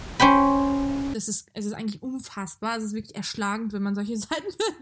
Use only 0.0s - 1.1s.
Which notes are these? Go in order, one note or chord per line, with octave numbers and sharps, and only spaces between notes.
C#4 C5 G5 B5